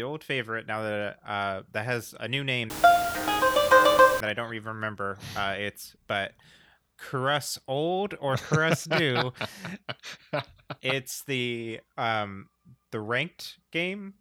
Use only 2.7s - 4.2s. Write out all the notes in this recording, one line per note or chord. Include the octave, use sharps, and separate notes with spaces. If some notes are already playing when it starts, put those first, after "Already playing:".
Already playing: D#3 G#3
F5
C3 D#3
G#4
C5
D5
D#3 G#3 C5
D5
C5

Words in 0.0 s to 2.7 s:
old favorite now that uh that has a new name